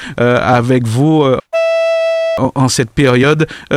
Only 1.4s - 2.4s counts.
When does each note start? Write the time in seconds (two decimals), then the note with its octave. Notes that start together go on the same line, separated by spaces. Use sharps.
1.53 E5